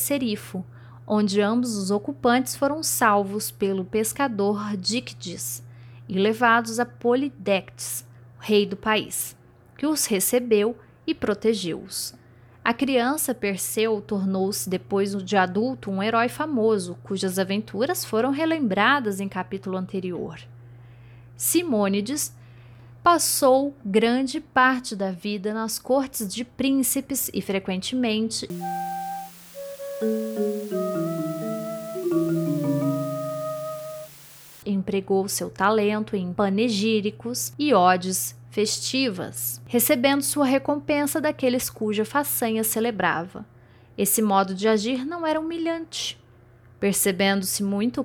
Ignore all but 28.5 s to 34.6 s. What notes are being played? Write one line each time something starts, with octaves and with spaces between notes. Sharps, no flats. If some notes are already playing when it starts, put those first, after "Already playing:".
Already playing: F3 F4
G5
C#5
C#5
A3 A4
G#3 G#4
F#3 F#4 D#5
E3 E4
E5
D#3 D#4
A3 A4
F#4
F4
E3 E4 D#5
E3 E4
D#5
D3 D4
D5
C#3 C#4
C#3 C#4 D#5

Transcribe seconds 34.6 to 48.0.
empregou seu talento em panegíricos e odes festivas, recebendo sua recompensa daqueles cuja façanha celebrava. Esse modo de agir não era humilhante, percebendo-se muito